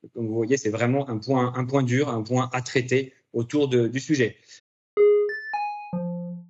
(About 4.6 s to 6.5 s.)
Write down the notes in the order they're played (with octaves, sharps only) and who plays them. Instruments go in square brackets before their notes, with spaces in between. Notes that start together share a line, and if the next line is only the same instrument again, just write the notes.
[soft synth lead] G#4
A6
G#5
F3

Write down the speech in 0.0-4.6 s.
Comme vous voyez, c'est vraiment un point, un point dur, un point à traiter autour de, du sujet.